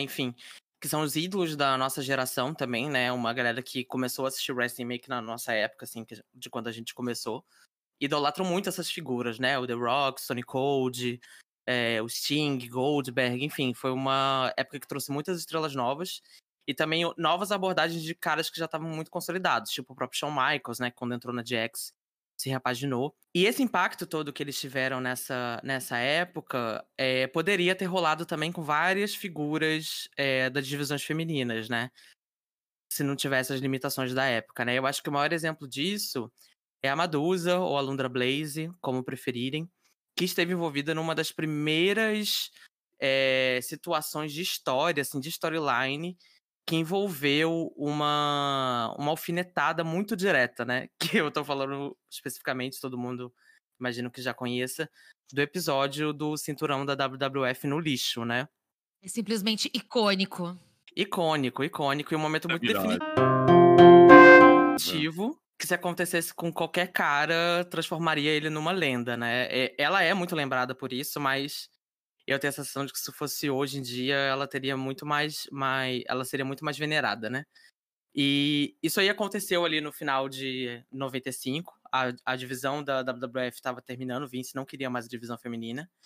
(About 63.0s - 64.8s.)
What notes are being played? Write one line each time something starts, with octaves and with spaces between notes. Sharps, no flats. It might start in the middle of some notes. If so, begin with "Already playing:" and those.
Already playing: D#4
C3
F3
F3
D3 C5
C4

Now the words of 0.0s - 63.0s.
Enfim, que são os ídolos da nossa geração também, né? Uma galera que começou a assistir wrestling meio que na nossa época, assim, de quando a gente começou. Idolatram muito essas figuras, né? O The Rock, Stone Cold, é, o Sting, Goldberg, enfim, foi uma época que trouxe muitas estrelas novas e também novas abordagens de caras que já estavam muito consolidados, tipo o próprio Shawn Michaels, né? Quando entrou na GX, se repaginou. E esse impacto todo que eles tiveram nessa, nessa época é, poderia ter rolado também com várias figuras é, das divisões femininas, né? Se não tivesse as limitações da época, né? Eu acho que o maior exemplo disso é a Madusa ou a Lundra Blaze, como preferirem, que esteve envolvida numa das primeiras é, situações de história, assim, de storyline, que envolveu uma, uma alfinetada muito direta, né? Que eu tô falando especificamente, todo mundo imagino que já conheça, do episódio do cinturão da WWF no lixo, né? É simplesmente icônico. Icônico, icônico, e um momento muito Maravilhosa.